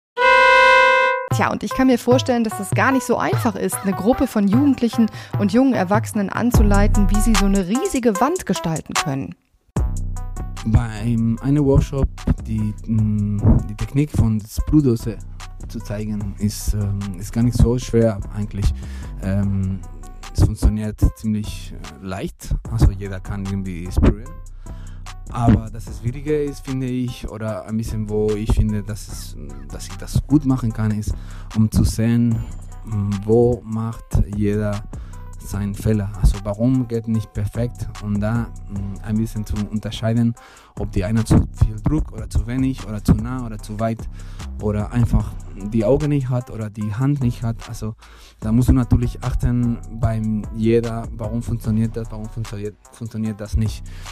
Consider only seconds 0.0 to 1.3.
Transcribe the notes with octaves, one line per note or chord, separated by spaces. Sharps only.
B4 C5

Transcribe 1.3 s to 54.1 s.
Tja, und ich kann mir vorstellen, dass es gar nicht so einfach ist, eine Gruppe von Jugendlichen und jungen Erwachsenen anzuleiten, wie sie so eine riesige Wand gestalten können. Bei einem Workshop die, mm, die Technik von Sprühdose zu zeigen, ist, ähm, ist gar nicht so schwer eigentlich. Ähm, es funktioniert ziemlich äh, leicht, also jeder kann irgendwie sprühen. Aber dass es schwieriger ist, finde ich, oder ein bisschen, wo ich finde, dass, es, dass ich das gut machen kann, ist, um zu sehen, wo macht jeder seinen Fehler. Also warum geht nicht perfekt und da ein bisschen zu unterscheiden, ob die einer zu viel Druck oder zu wenig oder zu nah oder zu weit oder einfach die Augen nicht hat oder die Hand nicht hat. Also da musst du natürlich achten beim jeder, warum funktioniert das, warum funktioniert, funktioniert das nicht.